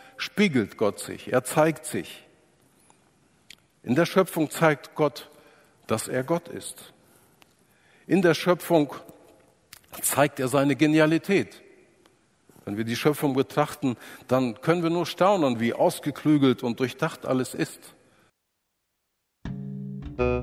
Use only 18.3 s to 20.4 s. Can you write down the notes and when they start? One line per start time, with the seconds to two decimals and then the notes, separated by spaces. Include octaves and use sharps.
19.45 C#3 G3
20.02 D2 C#3
20.19 C#2 B2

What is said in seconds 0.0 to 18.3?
spiegelt Gott sich, er zeigt sich. In der Schöpfung zeigt Gott, dass er Gott ist. In der Schöpfung zeigt er seine Genialität. Wenn wir die Schöpfung betrachten, dann können wir nur staunen, wie ausgeklügelt und durchdacht alles ist.